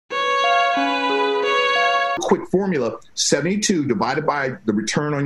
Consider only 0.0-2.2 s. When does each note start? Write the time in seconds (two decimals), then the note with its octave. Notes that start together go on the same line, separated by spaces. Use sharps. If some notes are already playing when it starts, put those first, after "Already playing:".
0.12 B4 C#5
0.44 F5
0.77 C#4 B4
1.10 G#4
1.43 B4 C#5
1.76 F5